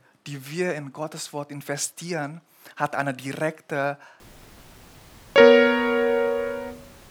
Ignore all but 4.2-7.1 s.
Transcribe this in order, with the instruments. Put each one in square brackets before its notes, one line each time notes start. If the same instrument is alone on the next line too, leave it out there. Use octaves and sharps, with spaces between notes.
[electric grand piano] B3 A#4 C#5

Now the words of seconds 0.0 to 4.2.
die wir in Gottes Wort investieren, hat eine direkte